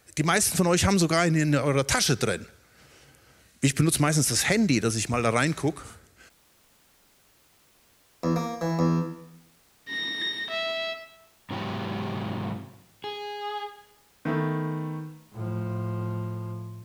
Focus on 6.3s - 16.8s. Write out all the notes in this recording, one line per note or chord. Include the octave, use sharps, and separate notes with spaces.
E2
A#3
E3
E2
A#6
E5
G#2 C3 E3 F#3 B3 G4
G#4
D#3 A3 B3
A2 F3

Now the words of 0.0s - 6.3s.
Die meisten von euch haben sogar einen in eurer Tasche drin. Ich benutze meistens das Handy, dass ich mal da reingucke.